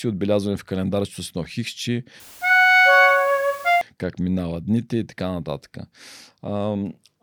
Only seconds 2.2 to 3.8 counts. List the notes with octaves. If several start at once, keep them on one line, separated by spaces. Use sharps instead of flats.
F#5
C#5
F5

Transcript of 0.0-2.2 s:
си отбелязваме в календара, че си едно хихчи,